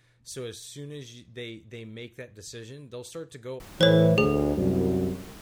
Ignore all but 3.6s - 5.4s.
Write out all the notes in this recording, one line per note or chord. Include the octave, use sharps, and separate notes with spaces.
A2 E3 C5 C#5
D2 G#4
C2 F#2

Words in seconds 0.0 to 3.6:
So as soon as you, they they make that decision, they'll start to go